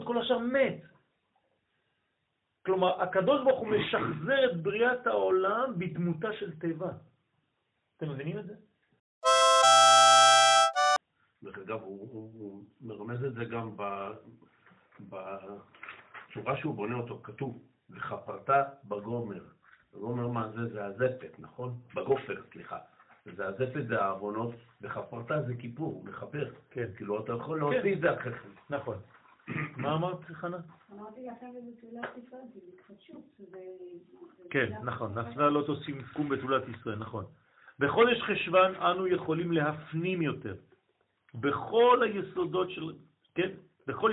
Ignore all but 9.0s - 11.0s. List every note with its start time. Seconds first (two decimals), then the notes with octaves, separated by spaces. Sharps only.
9.25 C5 E5
9.63 E5 G5
10.76 D5 F#5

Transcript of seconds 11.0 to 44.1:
דרך אגב, הוא, הוא, הוא מרמז את זה גם בצורה שהוא בונה אותו, כתוב, וחפרת בגומר. בגומר מה זה? זה הזפת, נכון? בגופר, סליחה. זה הזפת זה הארונות, וחפרת זה כיפור, מחפר. כן. כאילו, אתה יכול להוציא את זה אחרי כן. נכון. מה אמרת, חנה? אמרתי לכם בתולת ישראל, זה התחדשות. כן, נכון, נפלה לא תושים קום בתולת ישראל, נכון. בחודש חשבן אנו יכולים להפנים יותר בכל היסודות של, כן, בכל